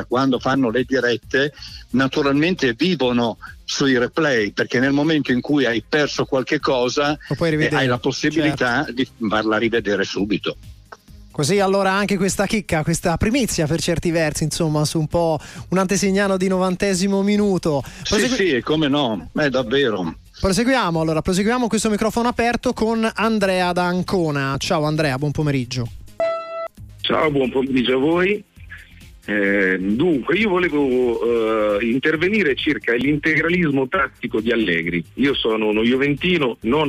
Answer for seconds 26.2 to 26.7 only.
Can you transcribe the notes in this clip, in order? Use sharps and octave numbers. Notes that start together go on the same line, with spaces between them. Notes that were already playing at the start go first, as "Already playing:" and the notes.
Already playing: E5